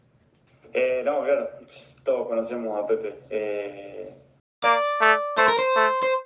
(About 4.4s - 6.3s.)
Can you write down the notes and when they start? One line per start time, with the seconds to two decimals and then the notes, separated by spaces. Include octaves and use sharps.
4.64 A#3 D5
5.01 A3
5.37 A3 C5
5.48 A#4
5.59 C5
5.76 A3
6.03 C5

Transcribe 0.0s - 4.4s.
Eh, no, claro, todos conocemos a Pepe. Eh,